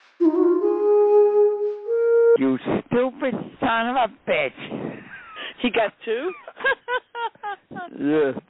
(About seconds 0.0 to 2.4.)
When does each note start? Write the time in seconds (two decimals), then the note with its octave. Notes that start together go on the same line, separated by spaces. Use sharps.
0.20 F4
0.25 D#4
0.35 F#4
0.43 F4
0.60 G#4
1.87 A#4